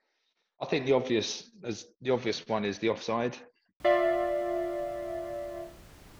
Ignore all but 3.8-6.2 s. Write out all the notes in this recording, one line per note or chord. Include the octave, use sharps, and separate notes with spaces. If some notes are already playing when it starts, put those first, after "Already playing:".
F4 D5 E5 F5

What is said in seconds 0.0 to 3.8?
I think the obvious, as the obvious one, is the offside.